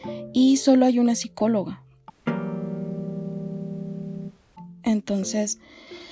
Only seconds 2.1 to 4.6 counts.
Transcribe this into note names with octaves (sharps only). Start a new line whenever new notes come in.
E3 F#3 G3 A#3